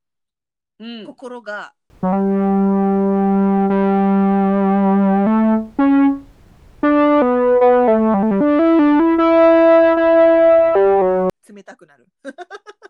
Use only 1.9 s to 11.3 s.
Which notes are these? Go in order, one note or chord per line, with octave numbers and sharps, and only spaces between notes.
F#3
G3
G3
A3
C#4
D4
B3
B3
A3
G3
A3
G3
D4
E4
D4
E4
E4
E4
G3
F#3